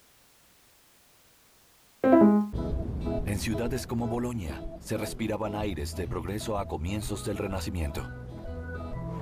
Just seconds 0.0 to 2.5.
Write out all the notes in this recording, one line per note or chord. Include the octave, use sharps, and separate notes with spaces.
C4
E4
G#3